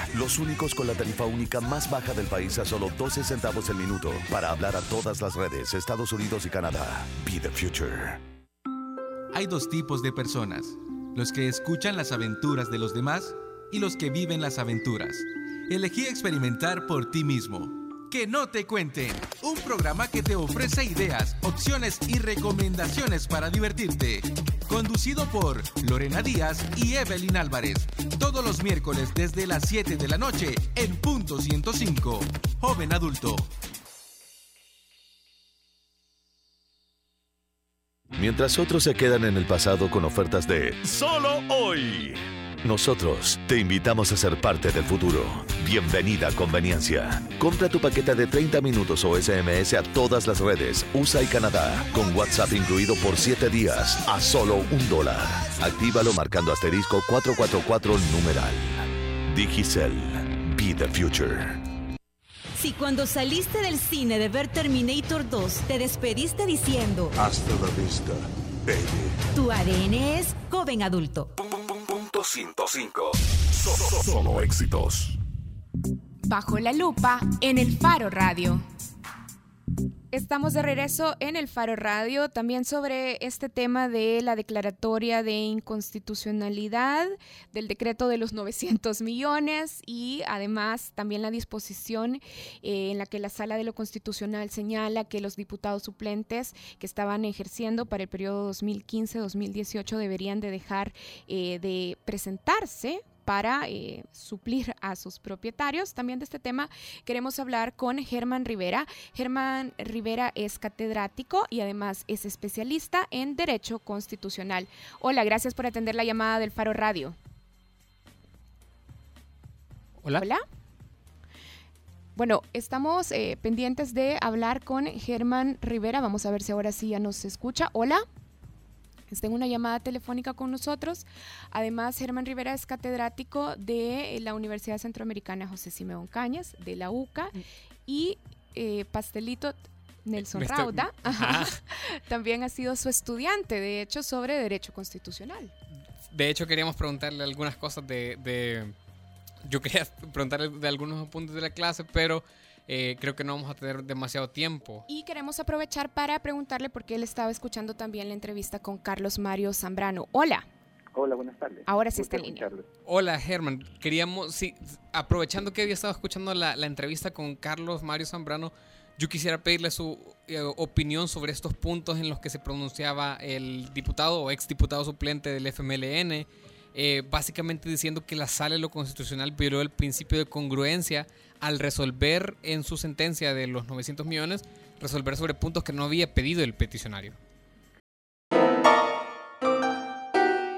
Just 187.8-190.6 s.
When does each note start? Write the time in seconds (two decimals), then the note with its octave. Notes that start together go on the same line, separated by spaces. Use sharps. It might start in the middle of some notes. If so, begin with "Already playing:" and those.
188.31 F3 A3 B3 C4 D#4 E4
188.64 D5 D#5 F5 A5 A#5 C#6
189.42 C4 D6
189.62 G5
190.14 F#4 G4